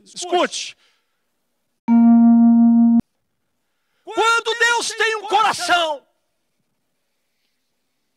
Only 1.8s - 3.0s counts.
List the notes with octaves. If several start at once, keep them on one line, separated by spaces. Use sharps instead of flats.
A#3